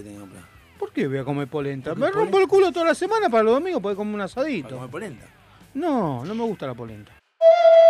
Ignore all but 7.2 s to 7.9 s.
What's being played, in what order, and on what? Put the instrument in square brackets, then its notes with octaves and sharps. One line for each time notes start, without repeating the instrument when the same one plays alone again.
[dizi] E5
F5
E5
E5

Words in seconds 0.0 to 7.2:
que tiene que comprar. ¿Por qué voy a comer polenta? Porque Me rompo el culo toda la semana para los domingos poder comer un Para asadito. comer polenta. No, no me gusta la polenta.